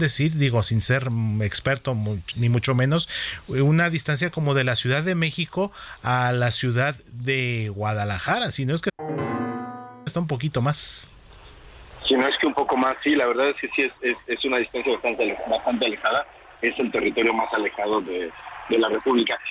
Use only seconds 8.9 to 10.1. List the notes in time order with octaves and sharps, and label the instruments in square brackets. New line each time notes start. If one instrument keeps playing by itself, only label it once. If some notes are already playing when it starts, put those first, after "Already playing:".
[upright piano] D#3
C#3
A#2
B3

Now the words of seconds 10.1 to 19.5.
está un poquito más. Si no es que un poco más, sí, la verdad es que sí es, es, es una distancia bastante, bastante alejada, es el territorio más alejado de, de la República.